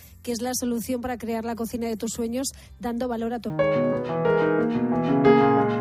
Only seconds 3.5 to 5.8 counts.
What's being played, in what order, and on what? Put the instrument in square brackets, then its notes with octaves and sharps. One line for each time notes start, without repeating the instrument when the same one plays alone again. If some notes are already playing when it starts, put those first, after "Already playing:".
Already playing: [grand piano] D#3
G#3 C#5
B2
B3
E3
G#3 A#4
D#4
A#3
B2
E3
C#3
A#3 G#4
A#2
G#3